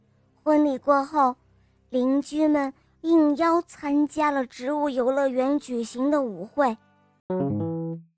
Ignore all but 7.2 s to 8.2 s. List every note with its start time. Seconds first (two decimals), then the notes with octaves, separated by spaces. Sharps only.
7.30 F#3
7.40 C#3
7.50 G#2
7.60 E3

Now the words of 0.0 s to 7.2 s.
婚礼过后，邻居们应邀参加了植物游乐园举行的舞会。